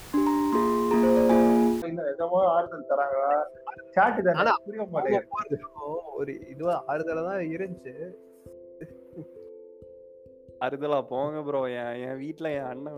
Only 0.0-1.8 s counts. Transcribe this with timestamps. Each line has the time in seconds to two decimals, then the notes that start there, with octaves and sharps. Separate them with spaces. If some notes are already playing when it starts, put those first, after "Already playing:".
0.13 D4 G4 C6
0.27 A#5
0.52 A#3 F4 G#4 C6
0.91 A#3 F4 G#4 A#5
1.03 C5
1.16 D5
1.29 A#3 F4 G#4 G#5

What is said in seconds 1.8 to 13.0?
இல்ல நிஜமா ஆறுதல் தராங்களா? சாட்டு தானே புரிய மாட்டேங்குது. ஒரு இதுவா ஆறுதலா தான் இருந்துச்சு. அறுதலா போங்க ப்ரோ என் என் வீட்ல என் அண்ணன்